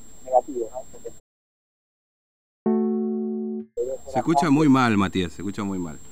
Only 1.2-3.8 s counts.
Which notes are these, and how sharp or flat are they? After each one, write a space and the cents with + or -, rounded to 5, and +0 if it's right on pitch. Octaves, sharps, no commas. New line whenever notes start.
A3 +0 F#4 +0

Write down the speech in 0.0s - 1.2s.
negativo, ¿no?